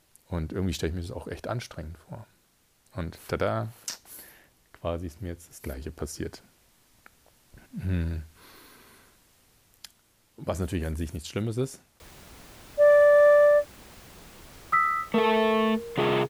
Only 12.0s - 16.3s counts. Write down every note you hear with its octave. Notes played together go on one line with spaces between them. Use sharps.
D5
D#6 E6 B6
A3 A4 A#4
C3 F4 G#4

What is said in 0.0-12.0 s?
Und irgendwie stelle ich mir das auch echt anstrengend vor. Und tada, quasi ist mir jetzt das Gleiche passiert. Hm. Was natürlich an sich nichts Schlimmes ist,